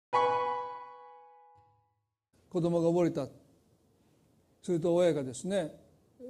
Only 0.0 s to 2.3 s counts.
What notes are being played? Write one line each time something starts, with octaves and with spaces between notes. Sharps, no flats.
B4 G#5 B5 C#6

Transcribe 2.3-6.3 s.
子供が溺れたすると親がですね